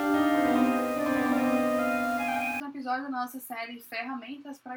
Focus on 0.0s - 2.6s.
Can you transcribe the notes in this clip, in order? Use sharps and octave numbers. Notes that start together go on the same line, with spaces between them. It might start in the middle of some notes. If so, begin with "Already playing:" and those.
Already playing: D4 G4 F5
D#4
C4
B3
C4 D#5
D4 D5
C4
B3
C4
F5
C4 D#5
F5
G#5
G5
G#5